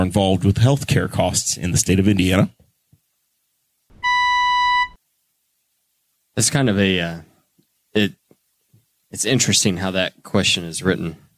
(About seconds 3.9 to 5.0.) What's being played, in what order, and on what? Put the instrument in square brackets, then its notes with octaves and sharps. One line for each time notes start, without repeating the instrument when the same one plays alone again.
[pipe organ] B5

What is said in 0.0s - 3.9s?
involved with healthcare costs in the state of Indiana.